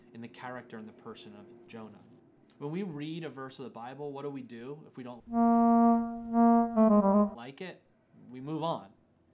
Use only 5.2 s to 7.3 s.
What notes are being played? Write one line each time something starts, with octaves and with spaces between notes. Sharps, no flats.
A#3
A#3
A3
G#3
G3
G#3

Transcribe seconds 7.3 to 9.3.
like it? We move on.